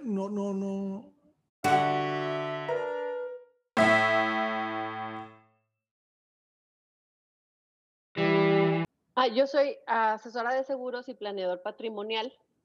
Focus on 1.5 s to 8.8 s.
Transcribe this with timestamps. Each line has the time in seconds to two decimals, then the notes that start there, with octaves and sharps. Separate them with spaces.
1.64 D3 F#4 E5
2.68 D4 A#4 B4 A#5
3.77 A2 E5
8.18 E3 G3